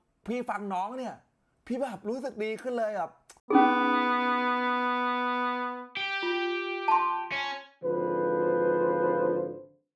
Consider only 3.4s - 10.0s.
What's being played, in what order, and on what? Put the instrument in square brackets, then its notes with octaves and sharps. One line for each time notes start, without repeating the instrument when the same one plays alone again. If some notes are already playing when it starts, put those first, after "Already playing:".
[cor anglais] B3 [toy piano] C#4 D#4 G#4
[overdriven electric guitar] G4
[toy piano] F4
A5 C6
[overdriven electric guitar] C#4
[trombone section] G#1 D3 F3 B4 C5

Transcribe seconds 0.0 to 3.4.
พี่ฟังน้องเนี่ยพี่แบบรู้สึกดีขึ้นเลยแบบ